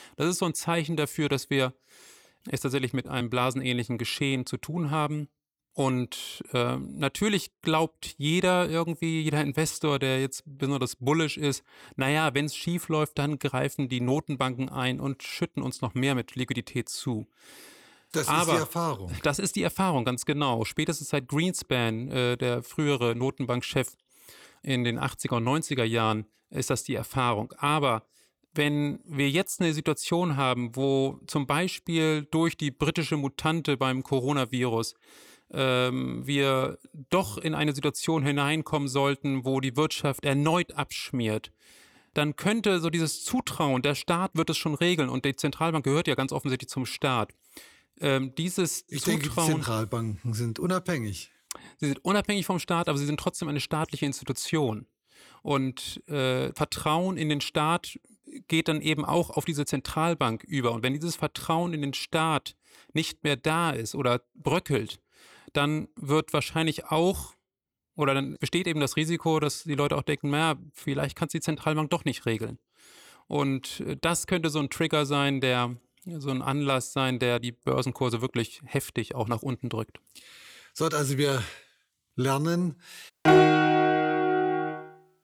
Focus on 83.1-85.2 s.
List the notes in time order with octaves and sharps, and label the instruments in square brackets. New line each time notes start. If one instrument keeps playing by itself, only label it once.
[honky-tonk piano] D#3 F#4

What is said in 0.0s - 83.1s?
Das ist so ein Zeichen dafür, dass wir es tatsächlich mit einem blasenähnlichen Geschehen zu tun haben. Und äh, natürlich glaubt jeder irgendwie, jeder Investor, der jetzt besonders bullish ist, naja, wenn es schief läuft, dann greifen die Notenbanken ein und schütten uns noch mehr mit Liquidität zu. Das Aber ist die Erfahrung. Das ist die Erfahrung, ganz genau. Spätestens seit Greenspan, äh, der frühere Notenbankchef in den 80er und 90er Jahren, ist das die Erfahrung. Aber wenn wir jetzt eine Situation haben, wo zum Beispiel durch die britische Mutante beim Coronavirus ähm, wir doch in eine Situation hineinkommen sollten, wo die Wirtschaft erneut abschmiert, dann könnte so dieses Zutrauen, der Staat wird es schon regeln und die Zentralbank gehört ja ganz offensichtlich zum Staat ähm, dieses ich Zutrauen. denke, die Zentralbanken sind unabhängig. Sie sind unabhängig vom Staat, aber sie sind trotzdem eine staatliche Institution. Und äh, Vertrauen in den Staat geht dann eben auch auf diese Zentralbank über. Und wenn dieses Vertrauen in den Staat nicht mehr da ist oder bröckelt, dann wird wahrscheinlich auch oder dann besteht eben das Risiko, dass die Leute auch denken, naja, vielleicht kann es die Zentralbank doch nicht regeln. Und äh, das könnte so ein Trigger sein, der so ein Anlass sein, der die Börsenkurse wirklich heftig auch nach unten drückt. So, also wir lernen,